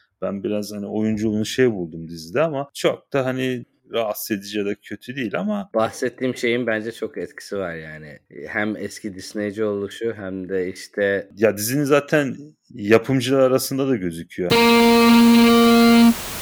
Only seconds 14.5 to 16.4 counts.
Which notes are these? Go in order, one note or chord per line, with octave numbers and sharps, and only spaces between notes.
A#3 A#4